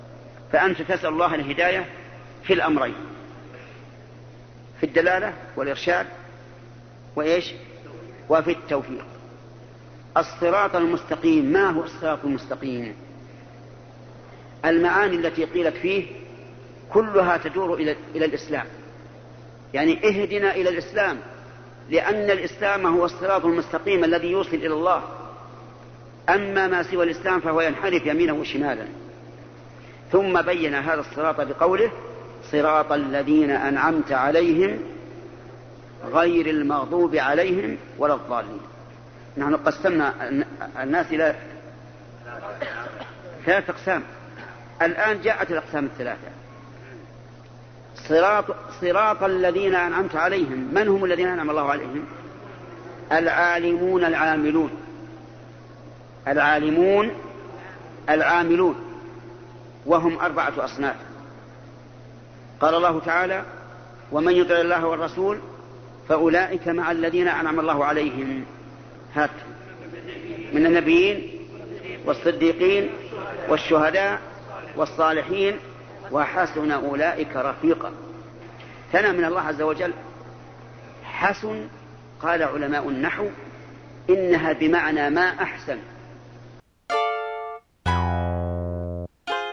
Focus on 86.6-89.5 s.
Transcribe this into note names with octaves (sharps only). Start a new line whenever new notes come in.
A4 D5 F5
F2 F#4 G#5 B5
F4 G#4 C5